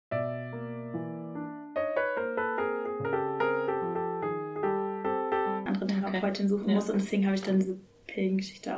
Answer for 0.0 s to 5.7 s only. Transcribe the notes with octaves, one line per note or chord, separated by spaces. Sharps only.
B2 D5 E5
A#3
E3
D4
D#4 C#5 D#5
B4 C#5
A#3 A#4 C5
A4 B4
C4 G#4 A#4
G#4
C#3 A#4
G4 A4
C4 G#4 A#4
G4 A4
F3
G4 A4
D#3 G#4
G#4
G3 G4 A4
C4 G4 A4
G4 A4
G3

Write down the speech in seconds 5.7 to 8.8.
andere Therapeutin suchen Ja. muss. Und deswegen habe ich dann diese Pillengeschichte